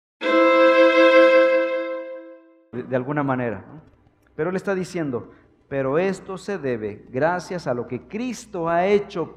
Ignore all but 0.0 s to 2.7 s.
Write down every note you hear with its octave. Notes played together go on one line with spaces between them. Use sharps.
E4 C5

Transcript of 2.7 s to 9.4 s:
de, alguna manera. Pero él está diciendo, pero esto se debe gracias a lo que Cristo ha hecho